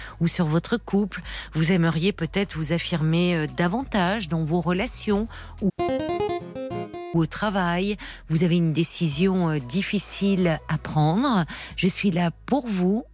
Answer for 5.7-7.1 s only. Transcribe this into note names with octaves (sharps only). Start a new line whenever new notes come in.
A#2 G#3 F4
C4
D#4
A#2 G#3 F4
G#4
F4
C3 F3 G#3
C4
A#2 F3 G#3 F4
D#4
F4